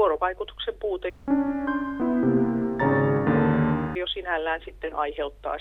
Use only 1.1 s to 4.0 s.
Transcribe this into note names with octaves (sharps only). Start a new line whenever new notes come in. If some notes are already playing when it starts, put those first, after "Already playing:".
C#4 D4
C6 G6
B3 E4
C3 A#3
G#1 C#3 C#5 A#5 A6
D#2 D3 D#3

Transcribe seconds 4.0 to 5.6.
jo sinällään sitten aiheuttaa